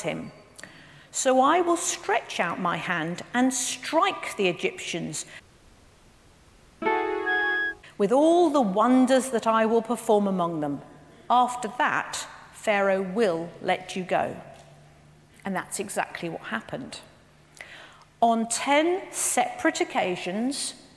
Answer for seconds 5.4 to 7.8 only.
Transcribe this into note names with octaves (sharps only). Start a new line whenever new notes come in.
E4 F#4 G#4 A4
G#6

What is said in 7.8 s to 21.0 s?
with all the wonders that I will perform among them. After that, Pharaoh will let you go. And that's exactly what happened. On 10 separate occasions,